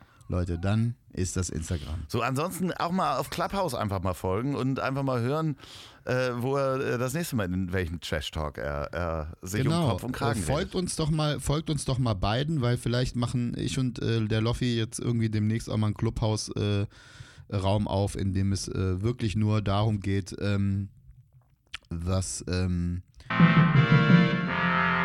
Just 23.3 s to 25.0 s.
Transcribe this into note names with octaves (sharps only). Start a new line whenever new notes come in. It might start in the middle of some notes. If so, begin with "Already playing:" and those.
Already playing: A#2 F3 A3 C4
E3
D3
C3 A3 E4 A#4 D5 F5
D3
F3
F2 C3 F3